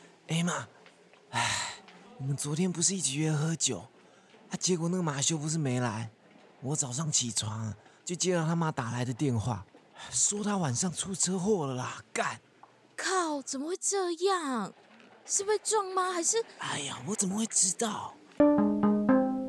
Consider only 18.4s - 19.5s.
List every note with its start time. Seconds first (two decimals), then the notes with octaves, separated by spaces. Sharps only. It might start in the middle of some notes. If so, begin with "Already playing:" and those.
Already playing: D4 D5
18.58 G#3
18.83 G#3
19.09 C4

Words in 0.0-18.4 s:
艾玛，哎，我们昨天不是一起约喝酒，啊，结果那个马修不是没来，我早上起床就接到他妈打来的电话，说他晚上出车祸了啦！干，靠，怎么会这样？是被撞吗？还是……哎呀，我怎么会知道？